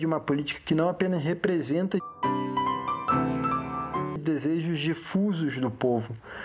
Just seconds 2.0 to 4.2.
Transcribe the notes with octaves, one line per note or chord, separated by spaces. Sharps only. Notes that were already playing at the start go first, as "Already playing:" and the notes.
Already playing: D6
C3 G3 D4 B5
B5
C6
D6
D2 C3 E3 A3 C4 E6
E6
D6
D3 F#3 C6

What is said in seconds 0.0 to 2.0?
de uma política que não apenas representa